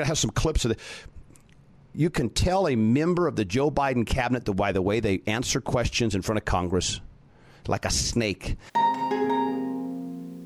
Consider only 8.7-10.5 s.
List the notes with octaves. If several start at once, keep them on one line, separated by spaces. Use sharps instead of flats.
G#3 C4 A#5
A#5
G#3 C4
G#4
G3 A#3
A#5
F3 G#3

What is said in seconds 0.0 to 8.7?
going to have some clips of it. You can tell a member of the Joe Biden cabinet that by the way they answer questions in front of Congress like a snake,